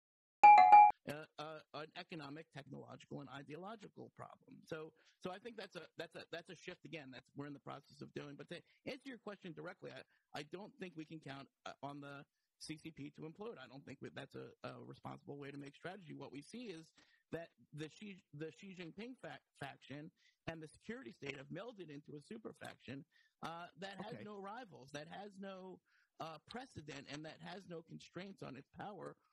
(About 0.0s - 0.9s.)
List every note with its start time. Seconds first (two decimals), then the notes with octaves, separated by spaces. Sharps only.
0.43 G#5
0.58 F#5
0.72 G#5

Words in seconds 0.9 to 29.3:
uh, uh, an economic, technological, and ideological problem. So, so I think that's a that's a that's a shift again. That's we're in the process of doing. But to answer your question directly, I I don't think we can count uh, on the CCP to implode. I don't think that's a, a responsible way to make strategy. What we see is that the Xi, the Xi Jinping fac- faction and the security state have melded into a super faction uh, that has Okay. no rivals, that has no uh, precedent, and that has no constraints on its power